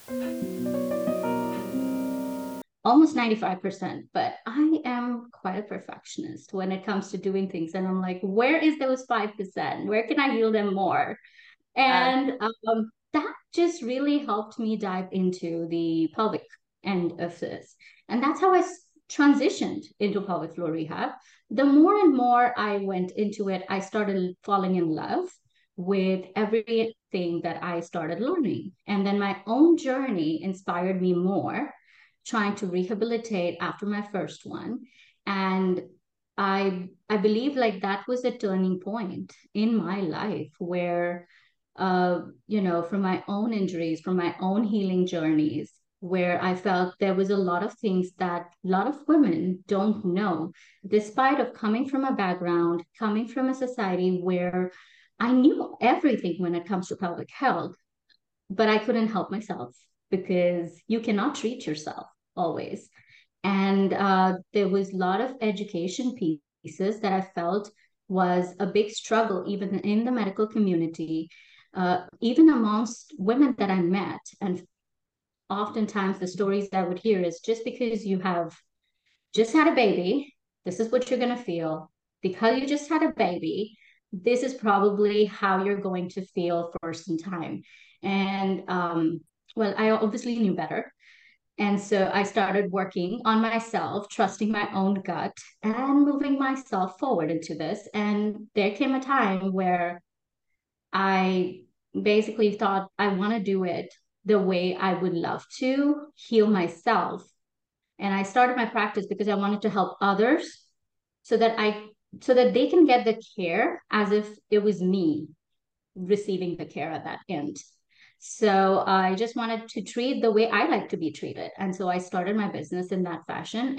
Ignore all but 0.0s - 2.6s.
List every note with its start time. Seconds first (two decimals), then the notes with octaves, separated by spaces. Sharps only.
0.08 B3 C5
0.25 E4
0.42 F#3
0.58 B2
0.66 D5
0.74 B3 C#5
0.91 E4 D5
1.07 F#3 D#5
1.23 B2 A#4
1.40 E4
1.56 G3
1.72 C4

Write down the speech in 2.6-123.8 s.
almost 95%. But I am quite a perfectionist when it comes to doing things. And I'm like, where is those 5%? Where can I heal them more? And um, that just really helped me dive into the pelvic end of this. And that's how I transitioned into pelvic floor rehab. The more and more I went into it, I started falling in love with everything that I started learning. And then my own journey inspired me more, trying to rehabilitate after my first one. And I I believe like that was a turning point in my life where uh, you know, from my own injuries, from my own healing journeys, where I felt there was a lot of things that a lot of women don't know, despite of coming from a background, coming from a society where I knew everything when it comes to pelvic health, but I couldn't help myself because you cannot treat yourself always. And uh, there was a lot of education pieces that I felt was a big struggle, even in the medical community, uh, even amongst women that I met. And oftentimes the stories I would hear is just because you have just had a baby, this is what you're going to feel. Because you just had a baby, this is probably how you're going to feel for some time. And um, well, I obviously knew better. And so I started working on myself, trusting my own gut and moving myself forward into this. And there came a time where I basically thought I want to do it the way I would love to heal myself. And I started my practice because I wanted to help others so that I so that they can get the care as if it was me receiving the care at that end. So I just wanted to treat the way I like to be treated. And so I started my business in that fashion.